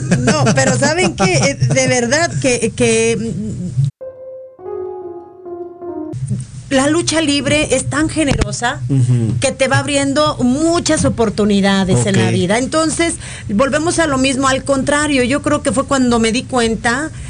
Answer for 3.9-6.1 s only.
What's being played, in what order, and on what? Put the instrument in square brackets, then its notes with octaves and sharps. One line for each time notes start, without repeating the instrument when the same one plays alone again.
[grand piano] C5
F#4
G#4
F#4
F4
F4
F4
D#4